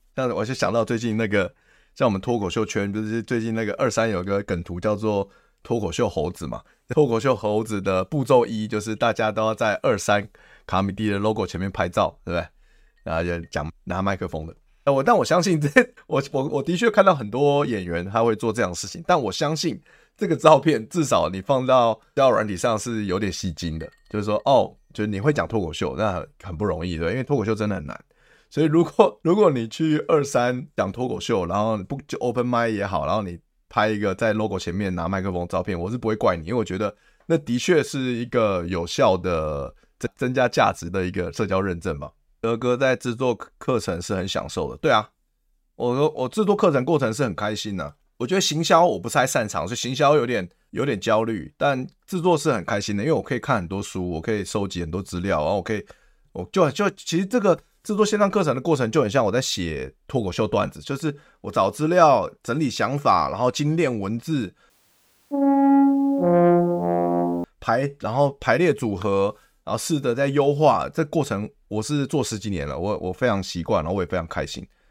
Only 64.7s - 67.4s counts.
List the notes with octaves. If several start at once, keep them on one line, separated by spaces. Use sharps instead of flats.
C#4
F3
F2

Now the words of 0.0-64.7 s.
但是我就想到最近那个，像我们脱口秀圈，不是最近那个二三有个梗图叫做脱口秀猴子嘛？脱口秀猴子的步骤一就是大家都要在二三 卡米蒂的 logo 前面拍照，对不对？然后就讲拿麦克风的。我但我相信这我我我的确看到很多演员他会做这样的事情，但我相信这个照片至少你放到交软体上是有点吸睛的，就是说哦，就是你会讲脱口秀，那很很不容易，对，因为脱口秀真的很难。所以如果如果你去二三讲脱口秀，然后不就 open mic 也好，然后你拍一个在 logo 前面拿麦克风照片，我是不会怪你，因为我觉得 那的确是一个有效的增增加价值的一个社交认证吧。德哥在制作课程是很享受的，对啊，我我制作课程过程是很开心的。我觉得行销我不太擅长，所以行销有点有点焦虑，但制作是很开心的，因为我可以看很多书，我可以收集很多资料，然后我可以，我就就其实这个制作线上课程的过程就很像我在写脱口秀段子，就是我找资料、整理想法，然后精炼文字